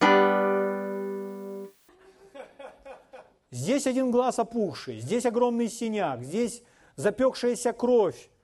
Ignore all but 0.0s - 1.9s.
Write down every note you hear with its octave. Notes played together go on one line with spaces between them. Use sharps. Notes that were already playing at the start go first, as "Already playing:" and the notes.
G3 B3 D4 G4